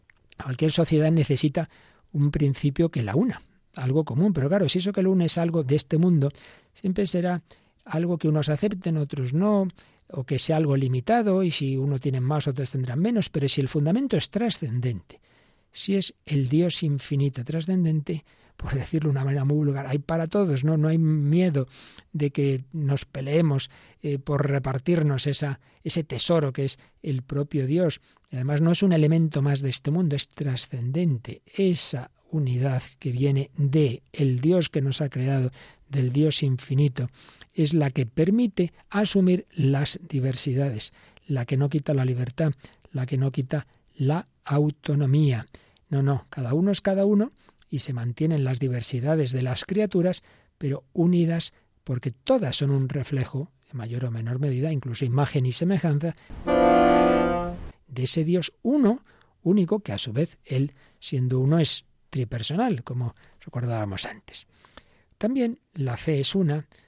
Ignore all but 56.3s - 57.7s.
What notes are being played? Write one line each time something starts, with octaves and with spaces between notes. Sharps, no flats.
F3 B3 D4 E4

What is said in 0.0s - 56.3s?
Cualquier sociedad necesita un principio que la una, algo común, pero claro, si eso que lo une es algo de este mundo, siempre será algo que unos acepten, otros no, o que sea algo limitado, y si uno tiene más, otros tendrán menos, pero si el fundamento es trascendente, si es el Dios infinito trascendente, por decirlo de una manera muy vulgar, hay para todos, ¿no? No hay miedo de que nos peleemos eh, por repartirnos esa, ese tesoro que es el propio Dios. además no es un elemento más de este mundo, es trascendente. Esa unidad que viene de el Dios que nos ha creado, del Dios infinito, es la que permite asumir las diversidades, la que no quita la libertad, la que no quita la autonomía. No, no, cada uno es cada uno y se mantienen las diversidades de las criaturas, pero unidas porque todas son un reflejo, en mayor o menor medida, incluso imagen y semejanza,